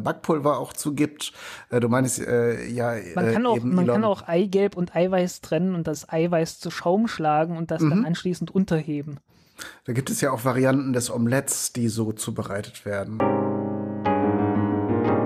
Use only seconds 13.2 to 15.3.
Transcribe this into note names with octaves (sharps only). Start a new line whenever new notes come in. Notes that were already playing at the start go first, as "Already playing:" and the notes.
Already playing: G#2 C3 G3 C#4 G4 A#4
G2 G#3 C#4 G#4
G#2
G#2
G#2
G#2
A#2
C#3 G3 C4 D#4 G#4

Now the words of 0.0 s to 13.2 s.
Backpulver auch zugibt. Äh, du meinst äh, ja Man äh, kann auch, eben man Elon- kann auch Eigelb und Eiweiß trennen und das Eiweiß zu Schaum schlagen und das Mhm. dann anschließend unterheben. Da gibt es ja auch Varianten des Omelettes, die so zubereitet werden.